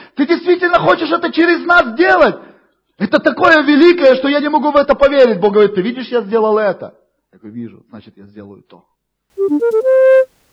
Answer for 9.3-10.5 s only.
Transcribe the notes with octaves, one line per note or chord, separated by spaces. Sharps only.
G4
D4
A#4
A4
C5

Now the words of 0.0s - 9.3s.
Ты действительно хочешь это через нас делать? Это такое великое, что я не могу в это поверить. Бог говорит, ты видишь, я сделал это. Я говорю, вижу, значит, я сделаю то.